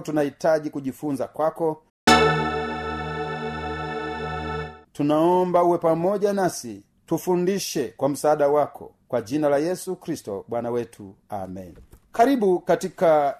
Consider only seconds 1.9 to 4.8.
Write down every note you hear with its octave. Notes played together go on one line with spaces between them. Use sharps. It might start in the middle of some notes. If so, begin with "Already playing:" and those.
D#2 A4 F#5 E6 A6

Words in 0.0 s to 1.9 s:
tunahitaji kujifunza kwako